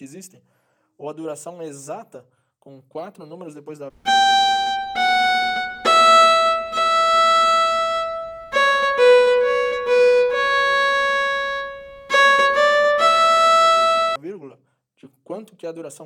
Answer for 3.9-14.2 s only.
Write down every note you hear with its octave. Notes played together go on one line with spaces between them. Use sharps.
G5
F#5
E5
E5
C#5
B4
C#5
B4
C#5
C#5
D5
E5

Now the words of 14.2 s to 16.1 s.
vírgula, de quanto que é a duração